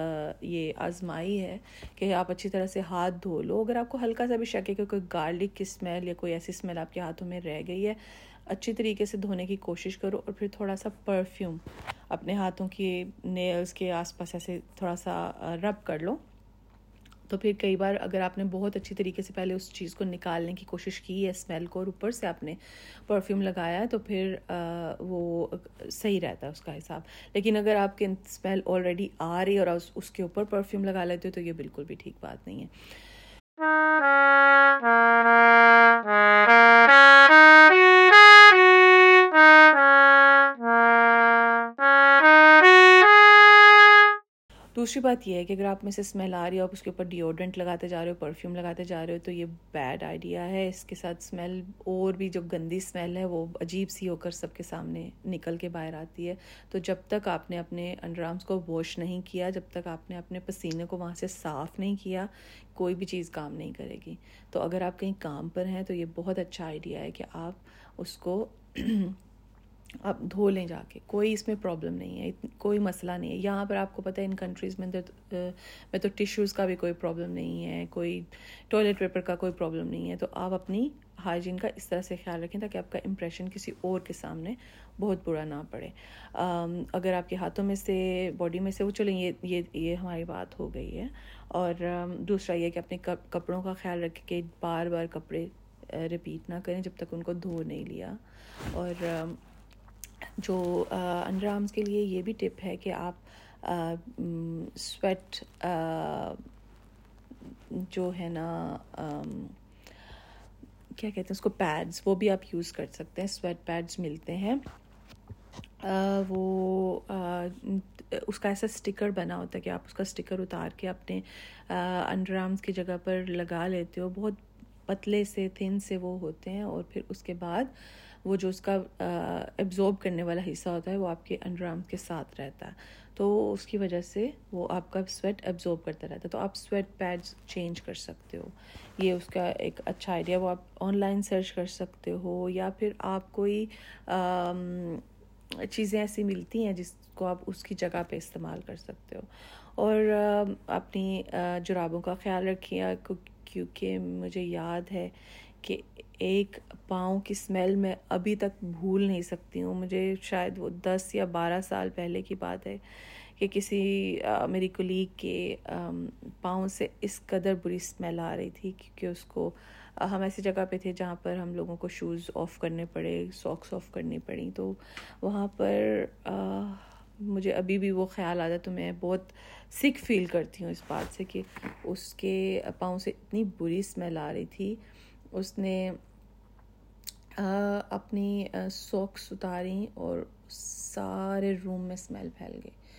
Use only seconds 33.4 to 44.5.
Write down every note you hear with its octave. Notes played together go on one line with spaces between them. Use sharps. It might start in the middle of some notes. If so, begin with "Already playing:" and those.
D#4
C#4
A#3
A#3
G#3
A#3
C#4
D#4
F#4
G#4
F#4
D#4
C#4
A#3
C#4
D#4
F#4
G#4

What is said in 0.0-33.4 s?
یہ آزمائی ہے کہ آپ اچھی طرح سے ہاتھ دھو لو۔ اگر آپ کو ہلکا سا بھی شک ہے کہ کوئی گارلک کی اسمیل یا کوئی ایسی اسمیل آپ کے ہاتھوں میں رہ گئی ہے، اچھی طریقے سے دھونے کی کوشش کرو اور پھر تھوڑا سا پرفیوم اپنے ہاتھوں کی نیلز کے آس پاس ایسے تھوڑا سا رب کر لو۔ تو پھر کئی بار اگر آپ نے بہت اچھی طریقے سے پہلے اس چیز کو نکالنے کی کوشش کی ہے اسمیل کو، اور اوپر سے آپ نے پرفیوم لگایا تو پھر وہ صحیح رہتا ہے اس کا حساب۔ لیکن اگر آپ کے اسمیل آلریڈی آ رہی اور اس کے اوپر پرفیوم لگا لیتے ہو، تو یہ بالکل بھی ٹھیک بات نہیں ہے۔